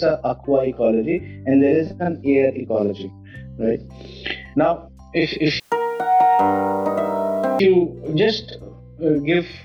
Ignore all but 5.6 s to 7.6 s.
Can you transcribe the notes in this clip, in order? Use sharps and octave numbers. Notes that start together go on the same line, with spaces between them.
A#4
F#5
A#5
G2
D#4
E5
C4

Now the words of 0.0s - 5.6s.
an aqua ecology and there is an air ecology. Right. Now, if if